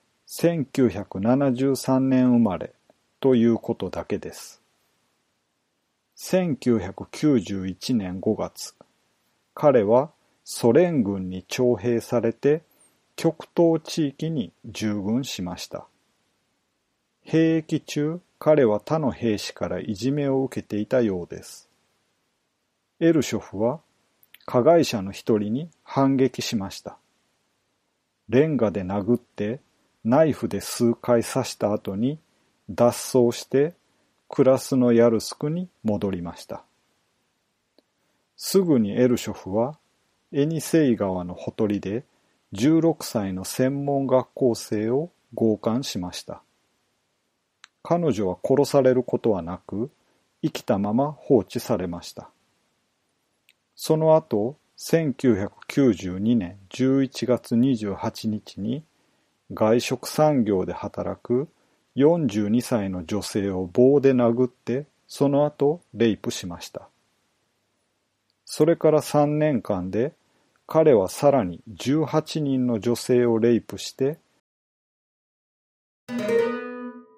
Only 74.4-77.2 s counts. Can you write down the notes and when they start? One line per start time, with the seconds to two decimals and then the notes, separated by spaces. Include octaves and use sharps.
76.08 B3
76.18 G#3
76.29 A#4
76.39 B3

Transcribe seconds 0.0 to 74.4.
1973年生まれ ということだけです。1991年5月、彼はソ連軍に徴兵されて極東地域に従軍しました。兵役中、彼は他の兵士からいじめを受けていたようです。エルショフは加害者の一人に反撃しました。レンガで殴ってナイフで数回刺した後に脱走してクラスのヤルスクに戻りました。すぐにエルショフはエニセイ川のほとりで 16歳の専門学校生を強姦しました。彼女は殺されることはなく生きたまま放置されました。その後、1992年11月28日に 外食産業で働く 42歳の女性を棒で殴ってその後レイプしました。それから3年間で 彼はさらに18人の女性をレイプして